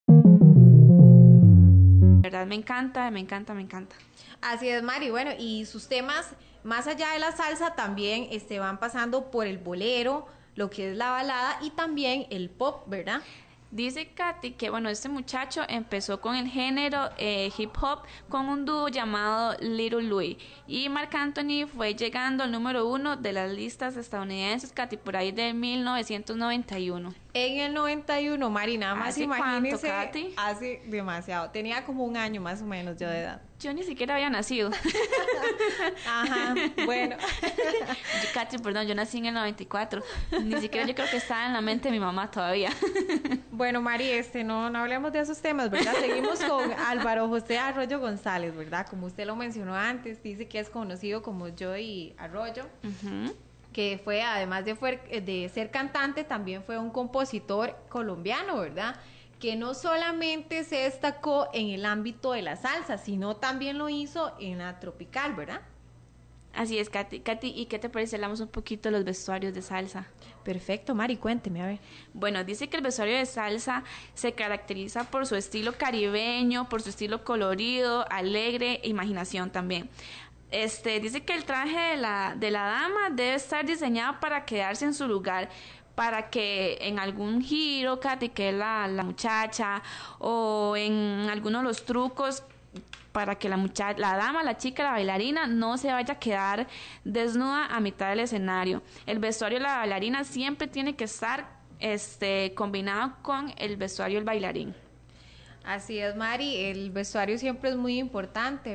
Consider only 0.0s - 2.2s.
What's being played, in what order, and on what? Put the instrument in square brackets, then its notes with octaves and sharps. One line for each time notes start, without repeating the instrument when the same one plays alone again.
[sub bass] D#3 [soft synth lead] A#3
[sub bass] F3 [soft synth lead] G#3
[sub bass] D#3 [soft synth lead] F#3
[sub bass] B2 [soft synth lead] F3
[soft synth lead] D#3
F3
[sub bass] C#3
B2
G#2
F#2
[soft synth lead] F#3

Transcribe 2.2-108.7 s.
verdad me encanta, me encanta, me encanta. Así es, Mari. Bueno, y sus temas, más allá de la salsa, también este, van pasando por el bolero, lo que es la balada y también el pop, ¿verdad? Dice Katy que bueno, este muchacho empezó con el género eh, hip hop con un dúo llamado Little Louis y Marc Anthony fue llegando al número uno de las listas estadounidenses, Katy, por ahí de 1991. En el 91, Marina, más imagínese, Katy? hace demasiado, tenía como un año más o menos yo de edad. Yo ni siquiera había nacido. Ajá, bueno. Katy, perdón, yo nací en el 94. Ni siquiera yo creo que estaba en la mente de mi mamá todavía. Bueno, Mari, este, no, no hablemos de esos temas, ¿verdad? Seguimos con Álvaro José Arroyo González, ¿verdad? Como usted lo mencionó antes, dice que es conocido como Joey Arroyo. que fue, además de, de ser cantante, también fue un compositor colombiano, ¿verdad? Que no solamente se destacó en el ámbito de la salsa, sino también lo hizo en la tropical, ¿verdad? Así es, Katy. Katy, ¿y qué te parece? Hablamos un poquito de los vestuarios de salsa. Perfecto, Mari, cuénteme, a ver. Bueno, dice que el vestuario de salsa se caracteriza por su estilo caribeño, por su estilo colorido, alegre e imaginación también. Este, dice que el traje de la, de la dama debe estar diseñado para quedarse en su lugar, para que en algún giro, Katy, que es la, muchacha, o en algunos de los trucos para que la muchacha, la dama, la chica, la bailarina no se vaya a quedar desnuda a mitad del escenario. El vestuario de la bailarina siempre tiene que estar este combinado con el vestuario del bailarín. Así es, Mari, el vestuario siempre es muy importante,